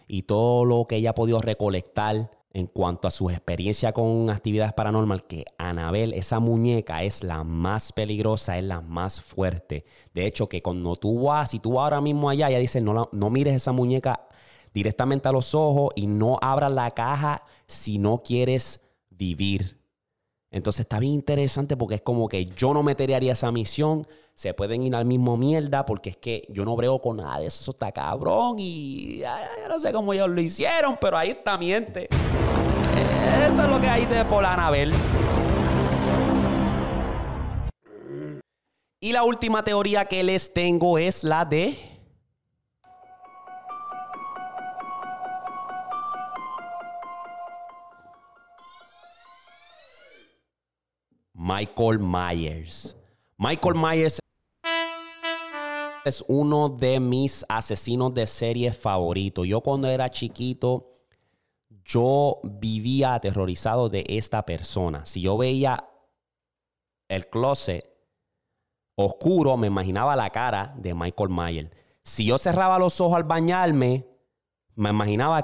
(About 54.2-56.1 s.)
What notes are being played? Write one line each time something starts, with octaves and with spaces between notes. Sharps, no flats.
E4
E4
D4